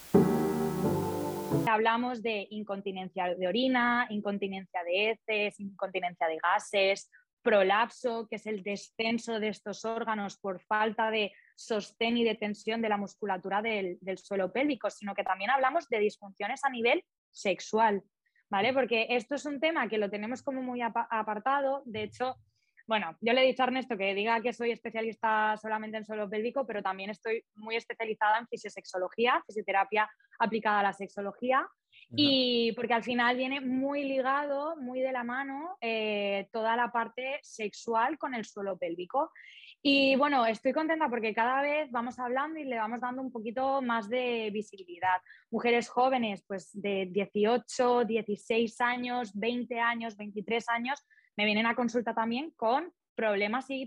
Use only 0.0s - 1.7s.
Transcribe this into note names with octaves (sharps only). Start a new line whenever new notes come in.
D#2 D#3 F#3 G4
G2 D3 F3
C#3 E3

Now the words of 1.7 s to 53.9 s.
hablamos de incontinencia de orina, incontinencia de heces, incontinencia de gases, prolapso, que es el descenso de estos órganos por falta de sostén y de tensión de la musculatura del, del suelo pélvico, sino que también hablamos de disfunciones a nivel sexual, ¿vale? Porque esto es un tema que lo tenemos como muy apartado, de hecho, bueno, yo le he dicho a Ernesto que diga que soy especialista solamente en suelo pélvico, pero también estoy muy especializada en fisiosexología, fisioterapia aplicada a la sexología. Y porque al final viene muy ligado, muy de la mano, eh, toda la parte sexual con el suelo pélvico. Y bueno, estoy contenta porque cada vez vamos hablando y le vamos dando un poquito más de visibilidad. Mujeres jóvenes, pues de 18, 16 años, 20 años, 23 años, me vienen a consulta también con problemas y